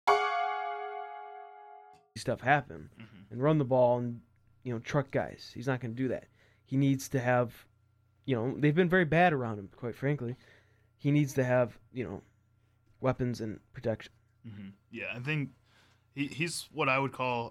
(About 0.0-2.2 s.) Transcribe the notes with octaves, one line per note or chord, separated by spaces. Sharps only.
G#4 F5 F#5 C#6 D6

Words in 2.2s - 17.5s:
stuff happen Mhm. and run the ball and you know truck guys. He's not going to do that. He needs to have, you know, they've been very bad around him. Quite frankly, he needs to have you know weapons and protection. hmm Yeah, I think he, he's what I would call